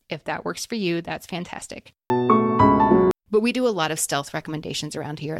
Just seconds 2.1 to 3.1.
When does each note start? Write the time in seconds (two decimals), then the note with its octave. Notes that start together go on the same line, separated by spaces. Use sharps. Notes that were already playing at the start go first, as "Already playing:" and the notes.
Already playing: B2 A5
2.29 A3 C#6
2.59 C#2 B5
2.80 A5
2.91 F#3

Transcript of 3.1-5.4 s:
But we do a lot of stealth recommendations around here.